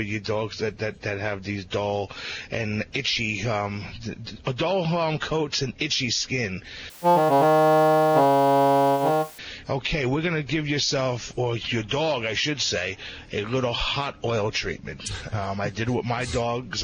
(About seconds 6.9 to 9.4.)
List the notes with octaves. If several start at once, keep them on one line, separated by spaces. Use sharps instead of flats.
F3
D#3
C#3
D#3
C#3
D#3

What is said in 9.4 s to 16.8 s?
Okay, we're gonna give yourself or your dog, I should say, a little hot oil treatment. Um, I did it with my dogs.